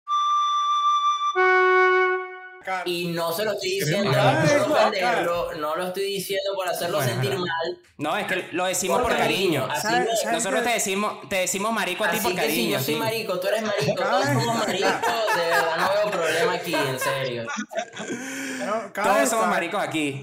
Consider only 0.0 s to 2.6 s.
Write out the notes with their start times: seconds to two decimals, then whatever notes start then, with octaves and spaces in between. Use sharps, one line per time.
0.07 D6
1.34 F#4